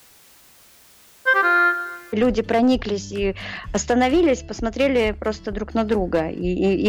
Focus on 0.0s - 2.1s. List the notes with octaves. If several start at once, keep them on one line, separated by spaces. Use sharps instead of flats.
C5
G4
F4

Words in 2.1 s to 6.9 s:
люди прониклись и остановились, посмотрели просто друг на друга и, и,